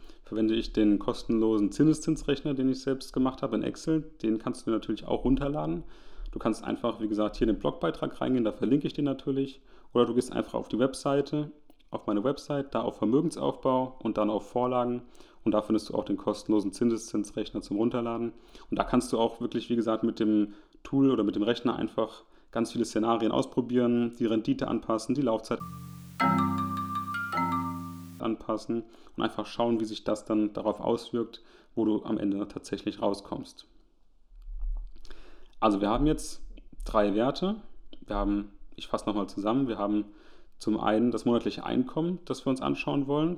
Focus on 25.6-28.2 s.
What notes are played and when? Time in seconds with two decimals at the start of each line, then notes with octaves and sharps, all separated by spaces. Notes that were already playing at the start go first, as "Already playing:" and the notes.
Already playing: E2 C3 F3 D6
26.20 G2 E3 G3 C4 E6
26.38 D6
26.58 D6
26.77 D6
26.95 D6
27.14 F6
27.32 G2 F3 C4 E6
27.52 D6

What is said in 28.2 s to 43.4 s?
anpassen und einfach schauen, wie sich das dann darauf auswirkt, wo du am Ende tatsächlich rauskommst. Also wir haben jetzt drei Werte. Wir haben Ich fasse nochmal zusammen. Wir haben zum einen das monatliche Einkommen, das wir uns anschauen wollen.